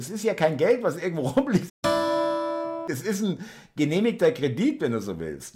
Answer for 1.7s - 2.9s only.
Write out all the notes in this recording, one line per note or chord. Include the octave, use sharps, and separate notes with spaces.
D4 E4